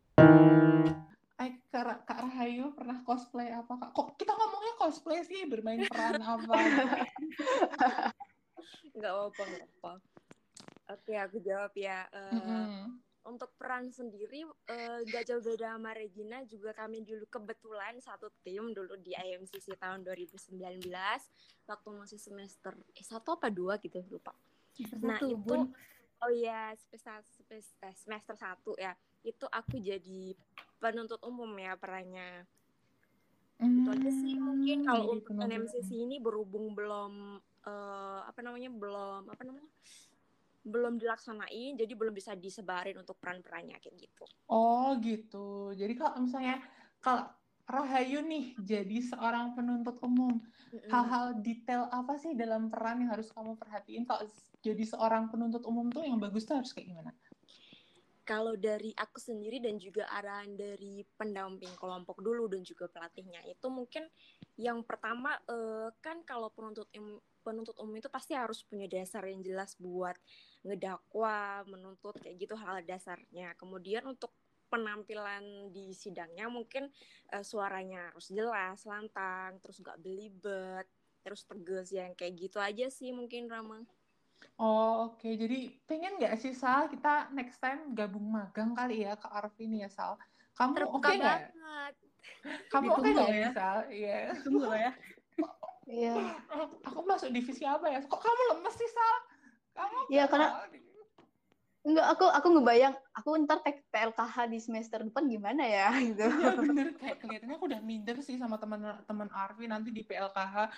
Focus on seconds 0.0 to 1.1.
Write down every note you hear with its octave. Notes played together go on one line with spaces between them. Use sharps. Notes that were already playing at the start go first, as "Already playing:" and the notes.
D#3 E3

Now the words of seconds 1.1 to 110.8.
Ay, Kak, Kak Rahayu pernah cosplay apa Kak? Kok kita ngomongnya cosplay sih bermain peran apa? Nggak apa-apa, nggak apa. Oke, aku jawab ya. Uh, mm -hmm untuk peran sendiri uh, gak jauh beda sama Regina juga kami dulu kebetulan satu tim dulu di IMCC tahun 2019 waktu masih semester eh satu apa dua gitu lupa. nah itu oh iya semester, semester semester satu ya itu aku jadi penuntut umum ya perannya. Hmm, itu aja sih mungkin kalau untuk IMCC ini berhubung belum uh, apa namanya belum apa namanya belum dilaksanain jadi belum bisa disebarin untuk peran-perannya kayak gitu. Oh gitu. Jadi kalau misalnya kalau Rahayu nih jadi seorang penuntut umum, hal-hal detail apa sih dalam peran yang harus kamu perhatiin kalau jadi seorang penuntut umum tuh yang bagus tuh harus kayak gimana? Kalau dari aku sendiri dan juga arahan dari pendamping kelompok dulu dan juga pelatihnya itu mungkin yang pertama uh, kan kalau penuntut penuntut umum itu pasti harus punya dasar yang jelas buat ngedakwa, menuntut kayak gitu hal dasarnya. Kemudian untuk penampilan di sidangnya mungkin uh, suaranya harus jelas, lantang, terus gak belibet, terus tegas yang kayak gitu aja sih mungkin Rama. Oh oke, okay. jadi pengen nggak sih Sal kita next time gabung magang kali ya ke Arvin ya Sal? Kamu oke okay nggak? Kamu oke okay nggak ya Sal? Iya. Tunggu ya. Iya. Aku masuk divisi apa ya? Kok kamu lemes sih, Sal? Kamu Iya, karena Enggak, aku aku ngebayang aku ntar PLKH di semester depan gimana ya gitu. Iya bener, kayak kelihatannya aku udah minder sih sama teman-teman Arvi nanti di PLKH